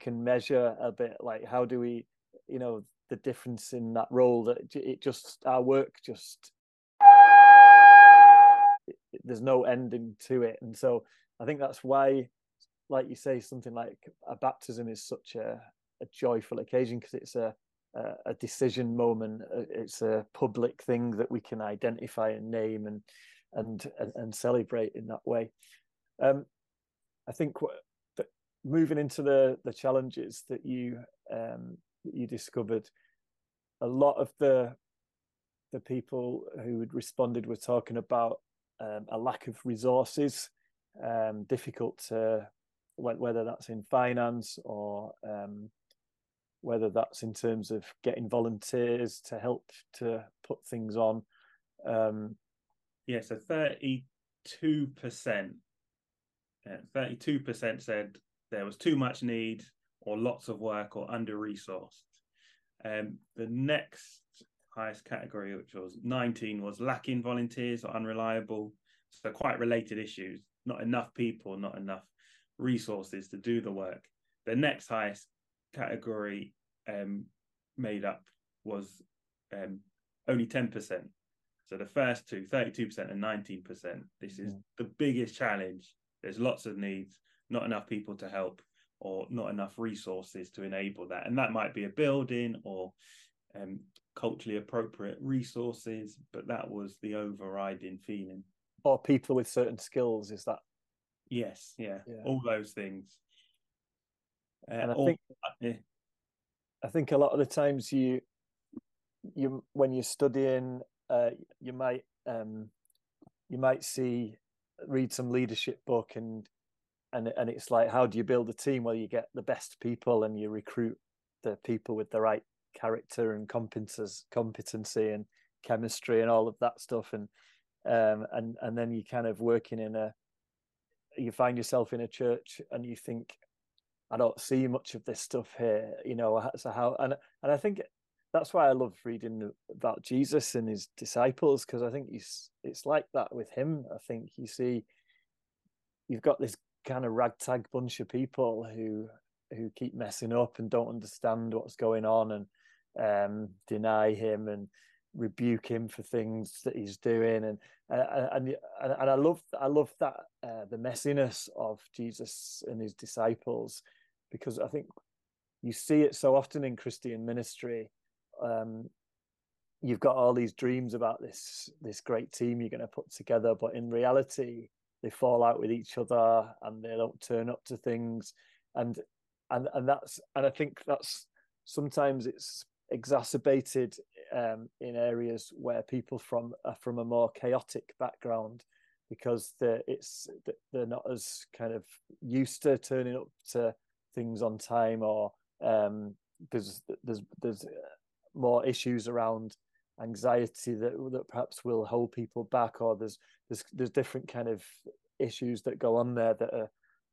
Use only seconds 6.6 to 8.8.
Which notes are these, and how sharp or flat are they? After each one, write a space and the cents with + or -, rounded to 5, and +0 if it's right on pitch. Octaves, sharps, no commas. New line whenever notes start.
G#5 -35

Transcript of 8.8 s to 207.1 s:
it, there's no ending to it. And so I think that's why, like you say, something like a baptism is such a, a joyful occasion because it's a, a, a decision moment. Uh, it's a public thing that we can identify and name and and and, and celebrate in that way. Um, I think moving into the the challenges that you um, that you discovered, a lot of the the people who had responded were talking about um, a lack of resources um, difficult to whether that's in finance or um, whether that's in terms of getting volunteers to help to put things on. Um, yeah, so 32%. 32% said there was too much need or lots of work or under resourced. Um, the next highest category, which was 19, was lacking volunteers or unreliable. So, quite related issues not enough people, not enough resources to do the work. The next highest category um, made up was um, only 10%. So the first two, 32% and 19%. This is mm. the biggest challenge. There's lots of needs, not enough people to help, or not enough resources to enable that. And that might be a building or um, culturally appropriate resources, but that was the overriding feeling. Or people with certain skills, is that? Yes, yeah, yeah. all those things. Uh, and I all, think, yeah. I think a lot of the times you, you when you're studying uh, you might um, you might see read some leadership book and and and it's like how do you build a team well you get the best people and you recruit the people with the right character and competences competency and chemistry and all of that stuff and um and and then you kind of working in a you find yourself in a church and you think I don't see much of this stuff here you know so how and and I think that's why I love reading about Jesus and his disciples because I think he's it's like that with him. I think you see you've got this kind of ragtag bunch of people who who keep messing up and don't understand what's going on and um, deny him and rebuke him for things that he's doing. And and and, and I love I love that uh, the messiness of Jesus and his disciples because I think you see it so often in Christian ministry. Um, you've got all these dreams about this this great team you're going to put together, but in reality, they fall out with each other and they don't turn up to things, and and and that's and I think that's sometimes it's exacerbated um, in areas where people from are from a more chaotic background because they're, it's they're not as kind of used to turning up to things on time or um, there's there's there's more issues around anxiety that that perhaps will hold people back or there's there's there's different kind of issues that go on there that are